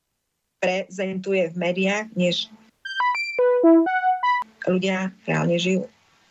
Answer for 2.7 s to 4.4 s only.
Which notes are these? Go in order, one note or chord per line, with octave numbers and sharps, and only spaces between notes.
G6
B5
D7
B4
E4
F#5
B5